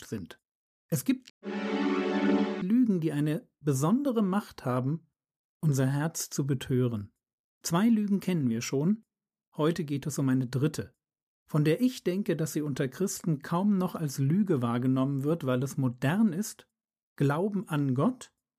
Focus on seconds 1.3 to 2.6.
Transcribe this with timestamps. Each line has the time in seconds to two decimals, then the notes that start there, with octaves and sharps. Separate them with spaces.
1.41 G3 G#3 C#4 D4 F#4 A4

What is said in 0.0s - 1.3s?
sind. Es gibt